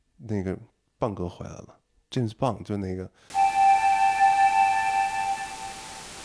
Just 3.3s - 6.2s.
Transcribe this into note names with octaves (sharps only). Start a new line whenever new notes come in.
G5 A5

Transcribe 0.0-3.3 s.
那个棒哥回来了，James 棒，就那个